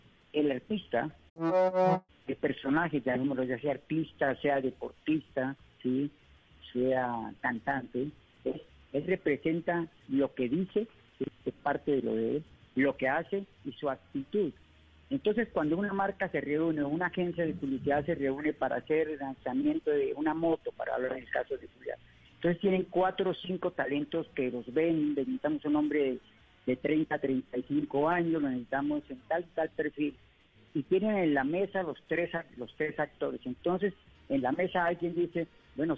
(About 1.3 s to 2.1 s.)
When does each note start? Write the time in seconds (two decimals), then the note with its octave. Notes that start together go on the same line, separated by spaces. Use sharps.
1.39 E3
1.49 F#3
1.72 F#3
1.85 E3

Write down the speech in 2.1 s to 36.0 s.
el personaje, llamémoslo, ya sea artista, sea deportista, sí, sea cantante, él representa lo que dice, es parte de lo de él, lo que hace y su actitud. Entonces, cuando una marca se reúne, una agencia de publicidad se reúne para hacer el lanzamiento de una moto, para hablar en el caso de Julián, entonces tienen cuatro o cinco talentos que los ven, necesitamos un hombre de, de 30 a 35 años, lo necesitamos en tal tal perfil, y tienen en la mesa los tres, los tres actores. Entonces, en la mesa alguien dice, bueno,